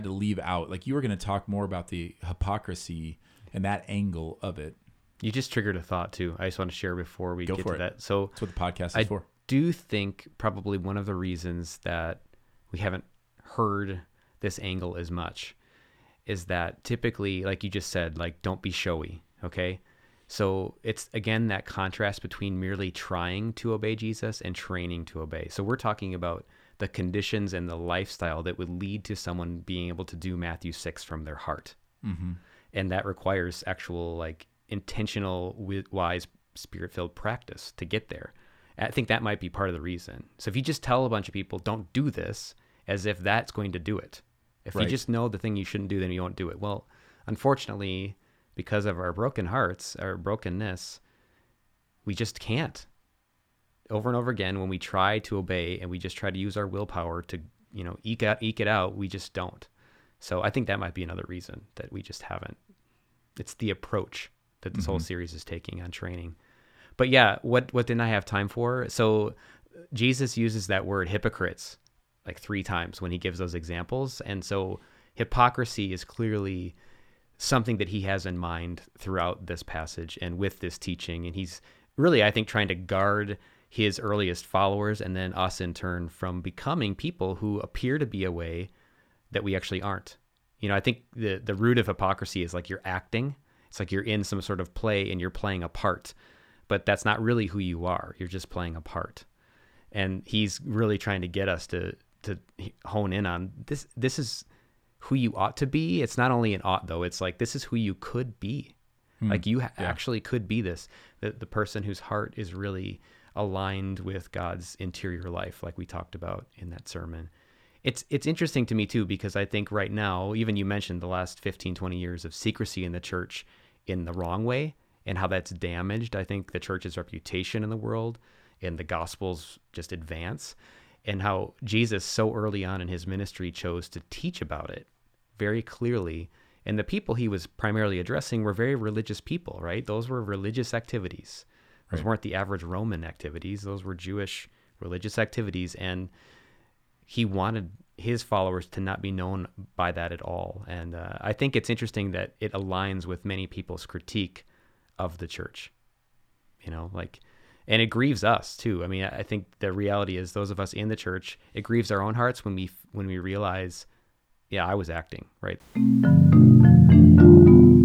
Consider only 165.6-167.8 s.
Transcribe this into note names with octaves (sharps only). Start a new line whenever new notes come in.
B2 A3 C4
G2 D3 F3
B2 A3 D4 F4
F2 D3 F3
F2 E3 A3 D4
F2 D3 G3 D4 F4
B2 G3 B3 F4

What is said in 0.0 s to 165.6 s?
to leave out? Like you were going to talk more about the hypocrisy and that angle of it. You just triggered a thought too. I just want to share before we Go get for to it. that. So That's what the podcast is I for. do think probably one of the reasons that we haven't heard this angle as much is that typically, like you just said, like don't be showy, okay? So it's again that contrast between merely trying to obey Jesus and training to obey. So we're talking about the conditions and the lifestyle that would lead to someone being able to do Matthew 6 from their heart. Mm-hmm. And that requires actual, like, intentional, wise, spirit filled practice to get there. I think that might be part of the reason. So if you just tell a bunch of people, don't do this, as if that's going to do it, if Right. you just know the thing you shouldn't do, then you won't do it. Well, unfortunately, because of our broken hearts, our brokenness, we just can't. Over and over again, when we try to obey and we just try to use our willpower to, you know, eke out, eke it out, we just don't. So I think that might be another reason that we just haven't. It's the approach that this whole mm-hmm. series is taking on training. But yeah, what what didn't I have time for? So Jesus uses that word hypocrites like three times when he gives those examples, and so hypocrisy is clearly something that he has in mind throughout this passage and with this teaching, and he's really, I think, trying to guard his earliest followers and then us in turn from becoming people who appear to be a way that we actually aren't. You know, I think the the root of hypocrisy is like you're acting. It's like you're in some sort of play and you're playing a part, but that's not really who you are. You're just playing a part. And he's really trying to get us to to hone in on this. This is who you ought to be. It's not only an ought though. It's like this is who you could be. Hmm. Like you ha- actually could be this. The the person whose heart is really aligned with God's interior life, like we talked about in that sermon it's it's interesting to me too because I think right now, even you mentioned the last 15, 20 years of secrecy in the church in the wrong way and how that's damaged, I think, the church's reputation in the world and the gospel's just advance and how Jesus so early on in his ministry chose to teach about it very clearly. And the people he was primarily addressing were very religious people, right? Those were religious activities. Those Right. weren't the average Roman activities. Those were Jewish religious activities. And he wanted his followers to not be known by that at all. And uh, I think it's interesting that it aligns with many people's critique of the church. You know, like, and it grieves us too. I mean, I I think the reality is those of us in the church, it grieves our own hearts when we when we realize, yeah, I was acting right